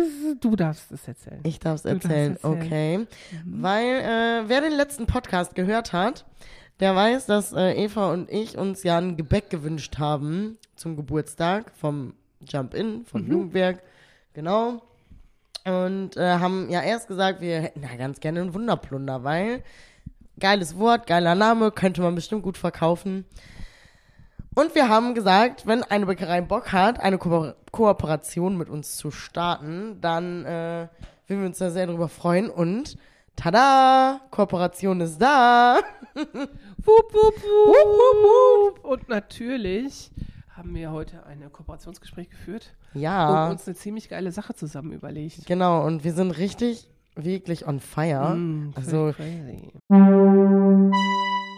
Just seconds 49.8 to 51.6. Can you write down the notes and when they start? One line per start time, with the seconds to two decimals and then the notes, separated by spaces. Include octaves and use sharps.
49.90 G3
50.92 B5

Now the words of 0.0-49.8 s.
Du darfst es erzählen. Ich darf es erzählen, erzählen. okay. Weil, äh, wer den letzten Podcast gehört hat, der weiß, dass äh, Eva und ich uns ja ein Gebäck gewünscht haben zum Geburtstag vom Jump-In, von Mhm. Jugendwerk. Genau. Und äh, haben ja erst gesagt, wir hätten ja ganz gerne einen Wunderplunder, weil geiles Wort, geiler Name, könnte man bestimmt gut verkaufen. Und wir haben gesagt, wenn eine Bäckerei Bock hat, eine Ko Kooperation mit uns zu starten, dann äh, würden wir uns da sehr drüber freuen. Und tada, Kooperation ist da. Wup, wup, wup. Und natürlich haben wir heute ein Kooperationsgespräch geführt Ja, und uns eine ziemlich geile Sache zusammen überlegt. genau. Und wir sind richtig, wirklich on fire. Mm, also crazy.